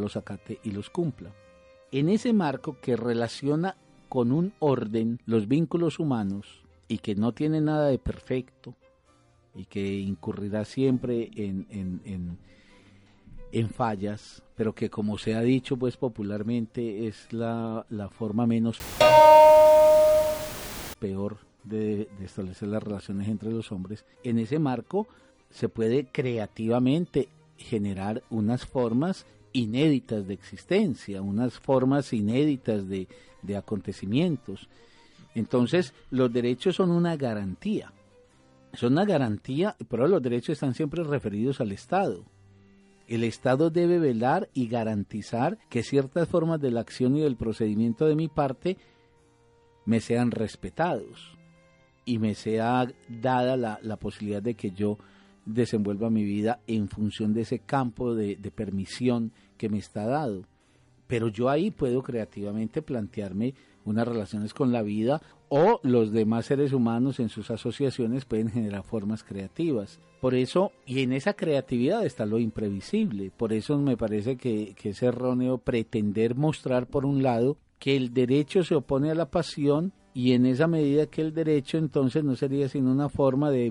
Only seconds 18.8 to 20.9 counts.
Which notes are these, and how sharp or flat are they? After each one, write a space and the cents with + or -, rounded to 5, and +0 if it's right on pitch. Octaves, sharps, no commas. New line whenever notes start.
D#4 -20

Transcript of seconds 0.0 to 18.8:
los acate y los cumpla. En ese marco que relaciona con un orden los vínculos humanos y que no tiene nada de perfecto, y que incurrirá siempre en, en, en, fallas, pero que como se ha dicho pues popularmente es la, la forma menos